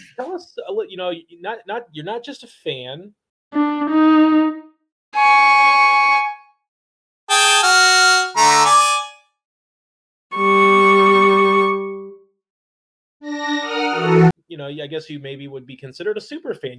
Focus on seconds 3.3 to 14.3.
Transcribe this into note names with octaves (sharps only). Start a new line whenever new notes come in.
D4
D#4
G#5 C#6
G#4 G5 A5
F#4 F6
D3 A3 A#5
D5 G#5
G3 C#6
D4 A#6
A#4 F#5 D#6 F6
E3 F#4 A4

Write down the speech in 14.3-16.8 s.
You know, I guess you maybe would be considered a super fan.